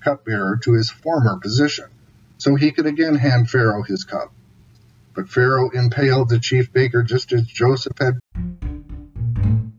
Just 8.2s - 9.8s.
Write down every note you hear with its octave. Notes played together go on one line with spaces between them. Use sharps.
F3
D3
D3
A#2
G2
A2